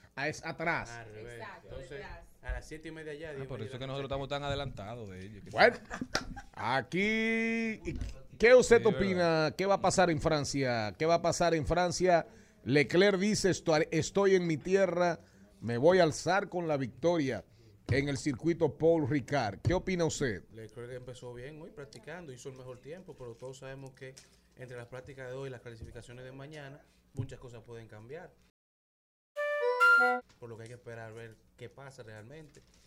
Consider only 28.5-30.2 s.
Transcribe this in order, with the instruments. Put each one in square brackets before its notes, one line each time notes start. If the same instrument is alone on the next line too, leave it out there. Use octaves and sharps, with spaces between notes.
[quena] D5
[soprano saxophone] B4
[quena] F6
[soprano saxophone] B3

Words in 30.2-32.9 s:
por lo que hay que esperar a ver qué pasa realmente.